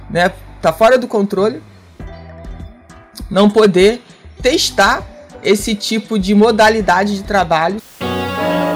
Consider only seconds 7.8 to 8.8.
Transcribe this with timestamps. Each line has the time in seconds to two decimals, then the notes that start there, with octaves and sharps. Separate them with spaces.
8.01 F#2 B2 B3 C#4
8.38 G2 F3 A4 D#5 G#5 B5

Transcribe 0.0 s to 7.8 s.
né, tá fora do controle, não poder testar esse tipo de modalidade de trabalho